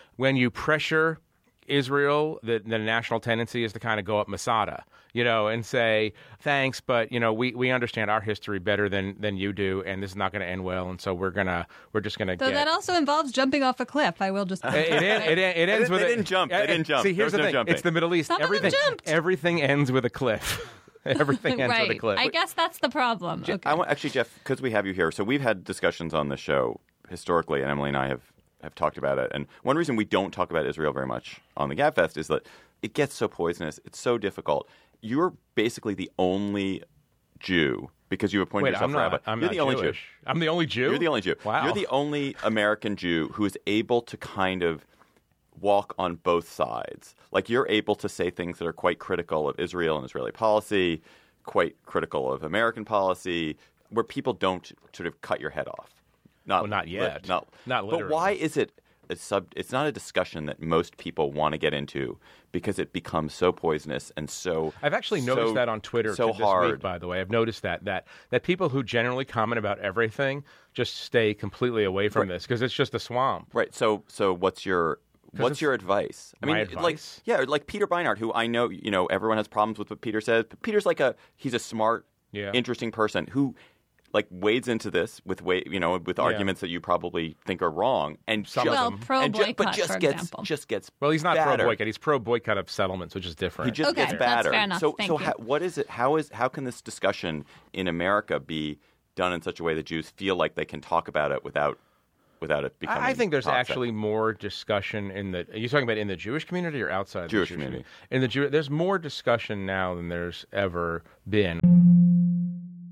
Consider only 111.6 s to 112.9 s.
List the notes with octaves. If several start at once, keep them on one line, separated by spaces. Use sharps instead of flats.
F3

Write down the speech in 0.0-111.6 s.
When you pressure Israel, the, the national tendency is to kind of go up Masada, you know, and say thanks, but you know we, we understand our history better than than you do, and this is not going to end well, and so we're gonna we're just gonna Though get. that also involves jumping off a cliff. I will just. it, it, it, it ends with a- didn't jump. They uh, didn't jump. See, here's the no thing: jumping. it's the Middle East. Some of them everything jumped. everything ends with a cliff. everything ends with a cliff. I guess that's the problem. Okay. I want actually, Jeff, because we have you here. So we've had discussions on the show historically, and Emily and I have have talked about it. And one reason we don't talk about Israel very much on the Gabfest is that it gets so poisonous. It's so difficult. You're basically the only Jew because you appointed Wait, yourself I'm not. rabbi. I'm You're the only Jewish. Jew. I'm the only Jew. You're the only Jew. Wow. You're the only American Jew who is able to kind of walk on both sides. Like you're able to say things that are quite critical of Israel and Israeli policy, quite critical of American policy, where people don't sort of cut your head off. Not, Well, not yet. not, Not But why is it a sub? It's not a discussion that most people want to get into because it becomes so poisonous and so. I've actually noticed that on Twitter so this hard. week, by the way. I've noticed that that that people who generally comment about everything just stay completely away from Right. this because it's just a swamp. Right. So, so what's your what's your advice? I my mean, advice? like, yeah, like Peter Beinart, who I know, you know, everyone has problems with what Peter says. But Peter's like a he's a smart, Yeah. interesting person who like wades into this with way, you know, with arguments that you probably think are wrong, and Some just, of Well, them. pro and ju- but just for gets example. just gets Well, he's not pro boycott He's pro boycott of settlements, which is different He just Okay, gets that's badder. fair enough. So, Thank so you. how, what is it? How is how can this discussion in America be done in such a way that Jews feel like they can talk about it without without it becoming? I think there's actually more discussion in the. Are you talking about in the Jewish community or outside Jewish the Jewish community. In the Jew, there's more discussion now than there's ever been.